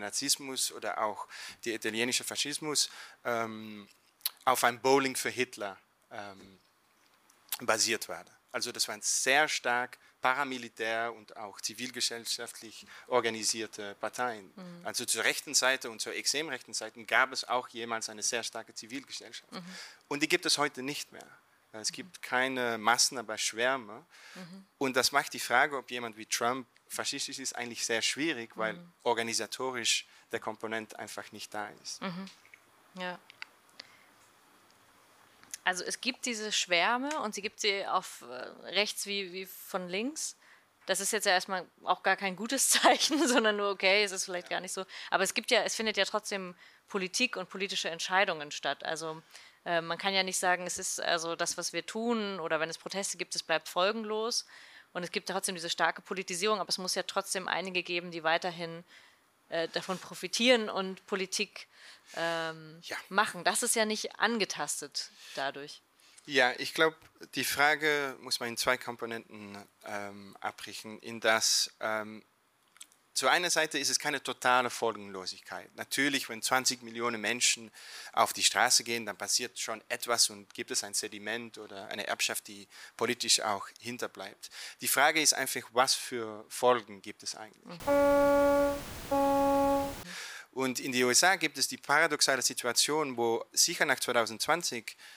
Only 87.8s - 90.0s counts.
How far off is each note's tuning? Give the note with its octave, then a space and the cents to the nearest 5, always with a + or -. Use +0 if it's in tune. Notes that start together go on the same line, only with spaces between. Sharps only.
C#4 +40
C#4 +5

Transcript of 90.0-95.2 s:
Mhm. Und in den USA gibt es die paradoxale Situation, wo sicher nach 2020